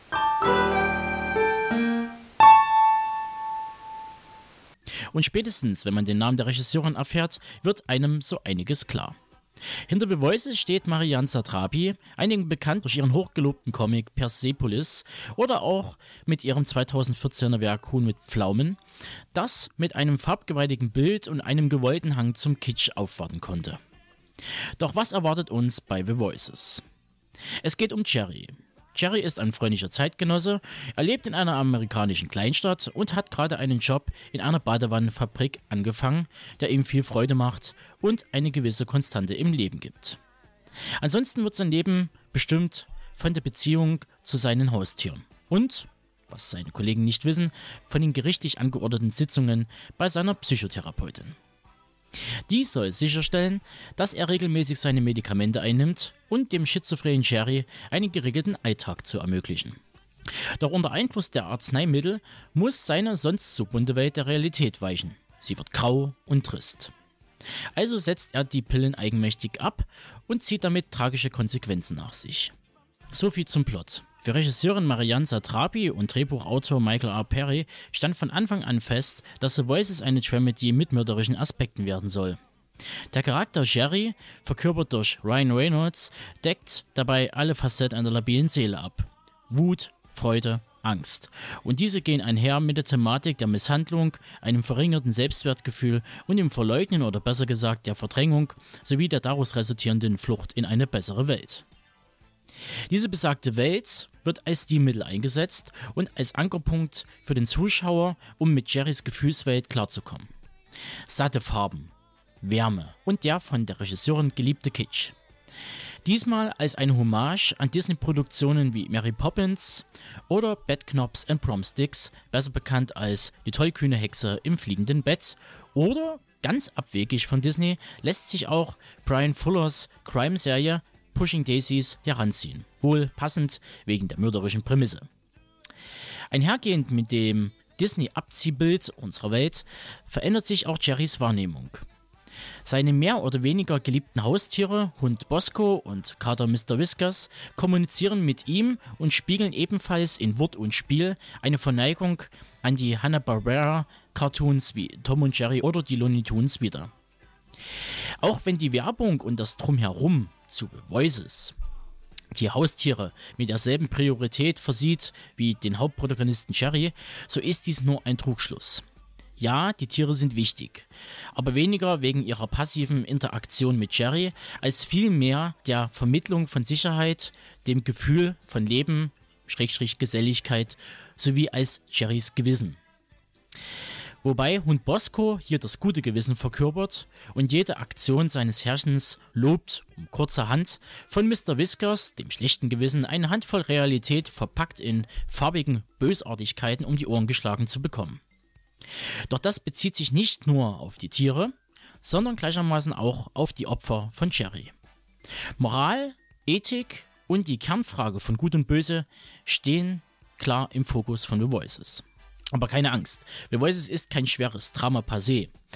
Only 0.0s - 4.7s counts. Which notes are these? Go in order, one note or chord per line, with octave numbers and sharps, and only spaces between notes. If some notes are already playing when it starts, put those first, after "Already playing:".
A5 D6 G6
D#1 G4 B4 E6
G5
A4
A#3
A5 C#6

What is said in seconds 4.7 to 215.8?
Und spätestens, wenn man den Namen der Regisseurin erfährt, wird einem so einiges klar. Hinter The Voices steht Marianne Satrapi, einigen bekannt durch ihren hochgelobten Comic Persepolis oder auch mit ihrem 2014er Werk Huhn mit Pflaumen, das mit einem farbgewaltigen Bild und einem gewollten Hang zum Kitsch aufwarten konnte. Doch was erwartet uns bei The Voices? Es geht um Jerry. Jerry ist ein freundlicher Zeitgenosse, er lebt in einer amerikanischen Kleinstadt und hat gerade einen Job in einer Badewannenfabrik angefangen, der ihm viel Freude macht und eine gewisse Konstante im Leben gibt. Ansonsten wird sein Leben bestimmt von der Beziehung zu seinen Haustieren und, was seine Kollegen nicht wissen, von den gerichtlich angeordneten Sitzungen bei seiner Psychotherapeutin. Dies soll sicherstellen, dass er regelmäßig seine Medikamente einnimmt und dem schizophrenen Jerry einen geregelten Alltag zu ermöglichen. Doch unter Einfluss der Arzneimittel muss seine sonst so bunte Welt der Realität weichen. Sie wird grau und trist. Also setzt er die Pillen eigenmächtig ab und zieht damit tragische Konsequenzen nach sich. So viel zum Plot. Für Regisseurin Marianne Satrapi und Drehbuchautor Michael R. Perry stand von Anfang an fest, dass The Voices eine Dramedy mit mörderischen Aspekten werden soll. Der Charakter Jerry, verkörpert durch Ryan Reynolds, deckt dabei alle Facetten einer labilen Seele ab. Wut, Freude, Angst. Und diese gehen einher mit der Thematik der Misshandlung, einem verringerten Selbstwertgefühl und dem Verleugnen oder besser gesagt der Verdrängung sowie der daraus resultierenden Flucht in eine bessere Welt. Diese besagte Welt wird als Stilmittel eingesetzt und als Ankerpunkt für den Zuschauer, um mit Jerrys Gefühlswelt klarzukommen. Satte Farben, Wärme und der von der Regisseurin geliebte Kitsch. Diesmal als eine Hommage an Disney-Produktionen wie Mary Poppins oder Bad Knobs and Promsticks, besser bekannt als Die tollkühne Hexe im fliegenden Bett oder ganz abwegig von Disney lässt sich auch Brian Fullers Crime-Serie Pushing Daisies heranziehen. Wohl passend wegen der mörderischen Prämisse. Einhergehend mit dem Disney-Abziehbild unserer Welt verändert sich auch Jerrys Wahrnehmung. Seine mehr oder weniger geliebten Haustiere, Hund Bosco und Kater Mr. Whiskers, kommunizieren mit ihm und spiegeln ebenfalls in Wort und Spiel eine Verneigung an die Hanna-Barbera-Cartoons wie Tom und Jerry oder die Looney Tunes wider. Auch wenn die Werbung und das Drumherum zu The Voices die Haustiere mit derselben Priorität versieht wie den Hauptprotagonisten Jerry, so ist dies nur ein Trugschluss. Ja, die Tiere sind wichtig, aber weniger wegen ihrer passiven Interaktion mit Jerry, als vielmehr der Vermittlung von Sicherheit, dem Gefühl von Leben, Schrägstrich Geselligkeit, sowie als Jerrys Gewissen. Wobei Hund Bosco hier das gute Gewissen verkörpert und jede Aktion seines Herrchens lobt um kurzerhand von Mr. Whiskers, dem schlechten Gewissen, eine Handvoll Realität verpackt in farbigen Bösartigkeiten um die Ohren geschlagen zu bekommen. Doch das bezieht sich nicht nur auf die Tiere, sondern gleichermaßen auch auf die Opfer von Jerry. Moral, Ethik und die Kernfrage von Gut und Böse stehen klar im Fokus von The Voices. Aber keine Angst, The Voices ist kein schweres Drama per se.